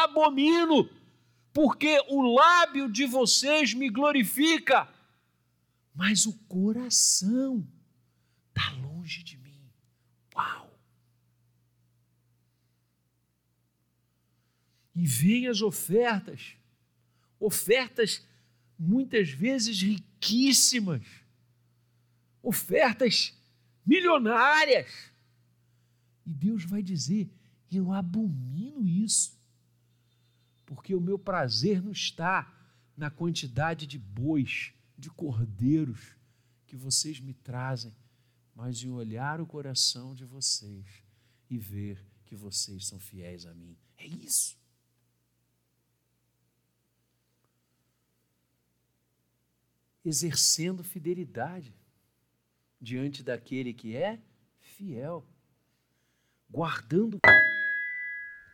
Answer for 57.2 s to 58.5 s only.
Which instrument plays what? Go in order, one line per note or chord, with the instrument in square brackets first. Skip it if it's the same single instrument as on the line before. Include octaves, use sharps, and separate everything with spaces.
[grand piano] G#6 B6